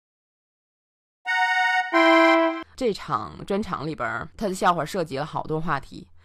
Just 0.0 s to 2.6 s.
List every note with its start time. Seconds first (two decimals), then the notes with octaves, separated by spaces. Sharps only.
1.27 F#5 A#5
1.93 E4 G5 C6